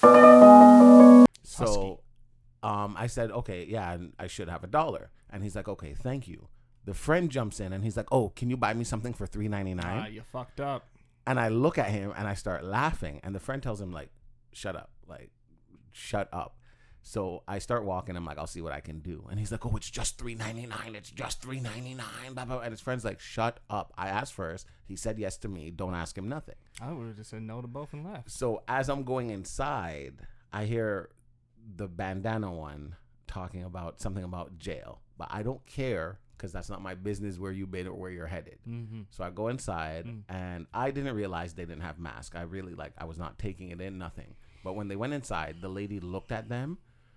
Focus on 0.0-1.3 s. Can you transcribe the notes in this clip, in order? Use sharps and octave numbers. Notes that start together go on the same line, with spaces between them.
B2 D5
D5
D#5
G#3 D#5
D#5
B3 D5
C#5